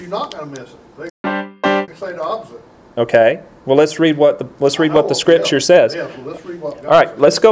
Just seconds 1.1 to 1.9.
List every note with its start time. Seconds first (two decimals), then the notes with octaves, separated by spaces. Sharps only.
1.24 G3 D4 G4 C5
1.64 G3 D4 G4 C5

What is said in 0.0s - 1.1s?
you're not gonna miss it. They